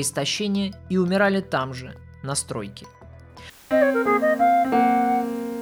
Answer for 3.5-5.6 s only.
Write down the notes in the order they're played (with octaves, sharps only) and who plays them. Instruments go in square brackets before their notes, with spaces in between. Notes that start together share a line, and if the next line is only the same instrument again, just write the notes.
[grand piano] C4 [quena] D#5
[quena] C#5
A#4
[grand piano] A#3 [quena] G#4
[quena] D#5
[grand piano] C4 [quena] F5
[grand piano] C4
[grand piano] A#3 [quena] F#5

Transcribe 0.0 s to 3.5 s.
истощения и умирали там же, на стройке.